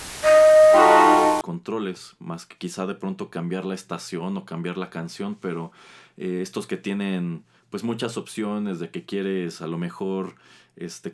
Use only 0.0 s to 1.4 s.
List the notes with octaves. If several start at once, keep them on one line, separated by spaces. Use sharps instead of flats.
D#5
G3 D#4 F4 F#4 A4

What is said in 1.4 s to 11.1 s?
controles, más que quizá de pronto cambiar la estación o cambiar la canción, pero eh, estos que tienen pues muchas opciones de que quieres a lo mejor este